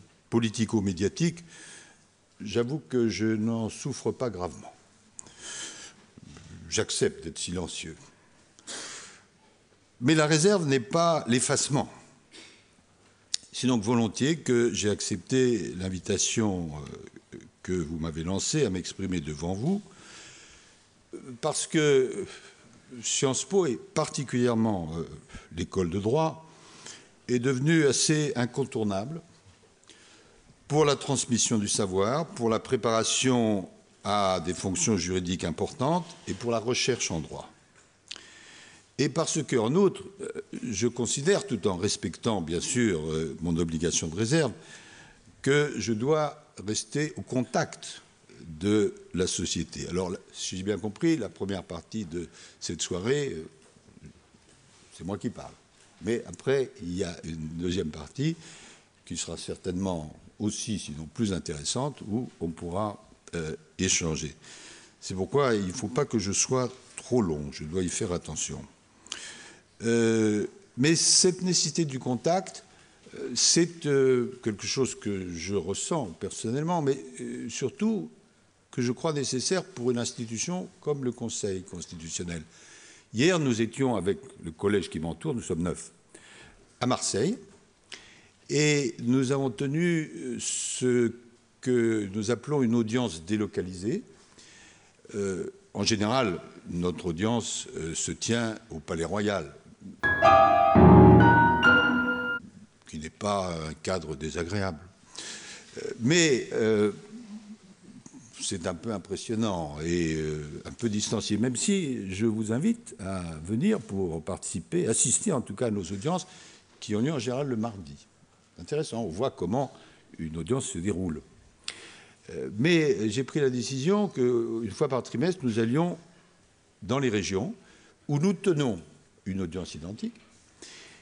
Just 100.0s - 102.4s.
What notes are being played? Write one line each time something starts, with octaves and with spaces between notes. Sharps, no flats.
G#6
E5 F5 G5 D6 D#6
E2 G2 A#2 D#3 F#3
A#5 F#6
B3 F6 F7